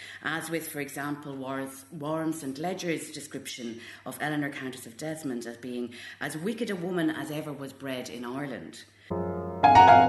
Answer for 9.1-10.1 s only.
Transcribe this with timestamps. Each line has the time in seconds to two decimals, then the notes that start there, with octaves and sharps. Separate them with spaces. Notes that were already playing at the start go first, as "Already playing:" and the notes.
Already playing: F#2 F3 G#3
9.63 F5 G#5
9.75 F#5 A#5
9.88 F5 G#5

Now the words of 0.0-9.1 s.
as with, for example, Warham St. Leger's description of Eleanor Countess of Desmond as being as wicked a woman as ever was bred in Ireland